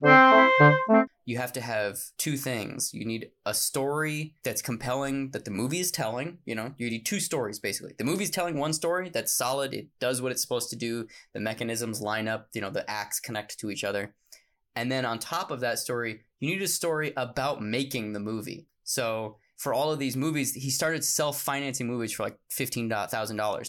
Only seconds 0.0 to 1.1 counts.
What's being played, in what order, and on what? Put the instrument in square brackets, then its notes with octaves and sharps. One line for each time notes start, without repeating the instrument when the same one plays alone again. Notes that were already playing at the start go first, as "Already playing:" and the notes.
[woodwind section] D3 C4 C5
A3 C4 E4
D3
A3 C4